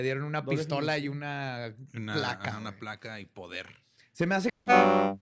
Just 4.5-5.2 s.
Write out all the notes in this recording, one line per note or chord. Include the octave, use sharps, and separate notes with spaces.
G2 F#3 B3